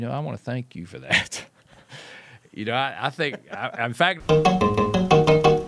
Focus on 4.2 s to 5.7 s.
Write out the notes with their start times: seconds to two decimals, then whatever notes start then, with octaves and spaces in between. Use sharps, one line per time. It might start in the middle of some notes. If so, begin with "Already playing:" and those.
4.29 D#3
4.45 F#3 F#4
4.61 G#2
4.78 G#2
4.94 F#3
5.11 D#3 F#4
5.28 D#3 D#4
5.44 D#3 F#4